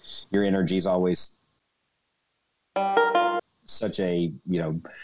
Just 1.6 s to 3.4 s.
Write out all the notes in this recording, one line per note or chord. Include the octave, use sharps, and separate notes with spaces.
G3
A#4
F4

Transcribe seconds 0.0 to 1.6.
your energy is always